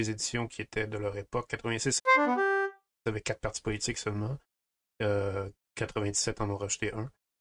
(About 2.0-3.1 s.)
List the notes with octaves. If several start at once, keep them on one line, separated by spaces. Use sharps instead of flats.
C5
D4
B3
G4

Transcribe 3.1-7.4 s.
avait quatre partis politiques seulement. 97 en ont rejeté un.